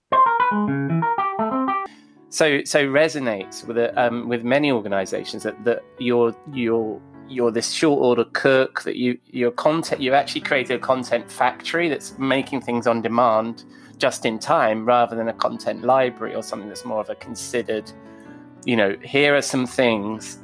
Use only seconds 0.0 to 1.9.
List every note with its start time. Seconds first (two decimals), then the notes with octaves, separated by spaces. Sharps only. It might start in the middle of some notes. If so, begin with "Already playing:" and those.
0.12 C5
0.26 A#4
0.40 B4
0.51 G#3
0.68 C#3
0.90 E3
1.02 A#4
1.18 G4
1.39 A3
1.51 C4
1.68 G4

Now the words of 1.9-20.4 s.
so so resonates with it, um, with many organisations that that you're you're you're this short order cook that you your content you actually created a content factory that's making things on demand just in time rather than a content library or something that's more of a considered you know, here are some things.